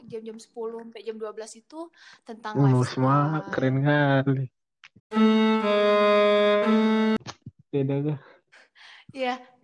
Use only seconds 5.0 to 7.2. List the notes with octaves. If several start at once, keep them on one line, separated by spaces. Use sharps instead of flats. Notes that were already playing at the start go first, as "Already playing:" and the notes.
A3
G#3
A3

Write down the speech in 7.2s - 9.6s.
Beda kan? Ya,